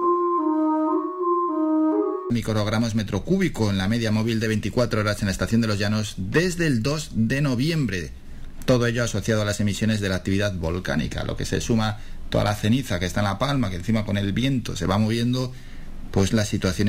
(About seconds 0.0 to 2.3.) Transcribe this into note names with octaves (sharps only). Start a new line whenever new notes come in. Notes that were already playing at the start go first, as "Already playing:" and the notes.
Already playing: F4
D#4
F4
F#4
F4
D#4
G#4
F#4